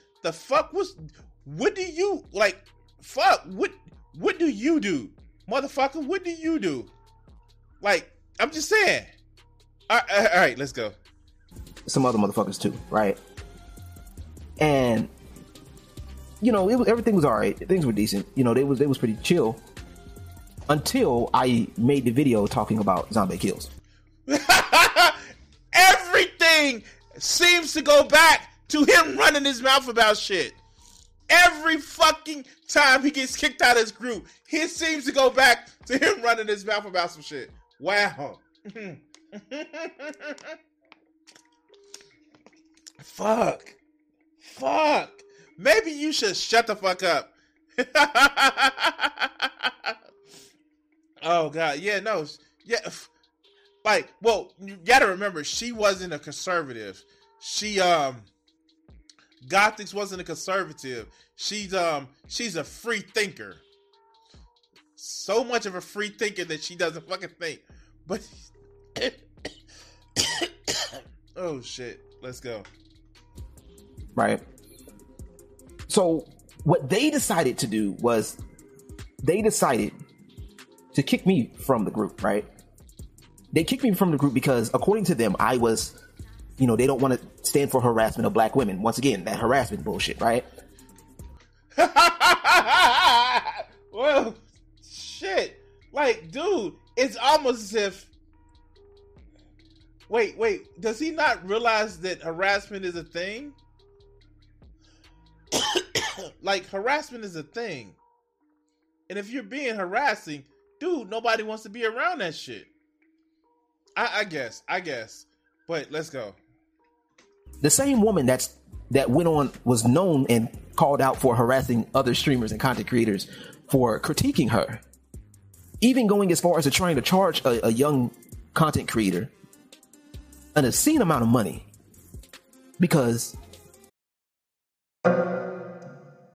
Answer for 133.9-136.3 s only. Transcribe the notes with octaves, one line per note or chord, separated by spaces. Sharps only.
B2 F3 F#3